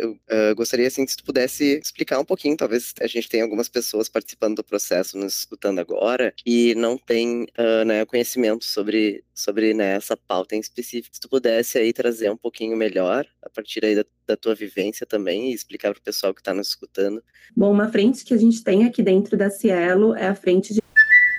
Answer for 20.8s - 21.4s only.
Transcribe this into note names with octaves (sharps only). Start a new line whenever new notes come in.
A6
B6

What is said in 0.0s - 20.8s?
Eu uh, gostaria, assim, se tu pudesse explicar um pouquinho, talvez a gente tenha algumas pessoas participando do processo, nos escutando agora, e não tem uh, né, conhecimento sobre, sobre né, essa pauta em específico. Se tu pudesse aí trazer um pouquinho melhor, a partir aí da, da tua vivência também, e explicar para o pessoal que está nos escutando. Bom, uma frente que a gente tem aqui dentro da Cielo é a frente de